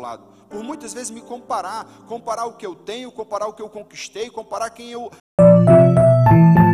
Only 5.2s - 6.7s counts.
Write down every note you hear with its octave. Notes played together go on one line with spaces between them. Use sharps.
A#2 F3 D5
C3 F3 E5
B2 E5
A2 E3 A5
A2 F3 A5